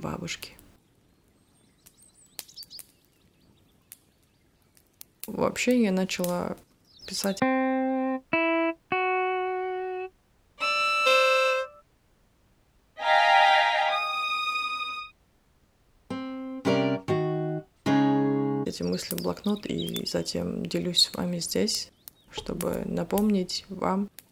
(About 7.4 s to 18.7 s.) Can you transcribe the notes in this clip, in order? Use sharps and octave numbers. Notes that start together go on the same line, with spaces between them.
C4
E4
F#4
D5 E6
C5
D#5 F5 G5 G#5 A#5 B6
D#6
C4
C3 G3 C#4 A#4 D5
D#3 F#4
C#3 G#3 D#4 G#4 C#5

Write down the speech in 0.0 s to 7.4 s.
бабушки– Вообще я начала писать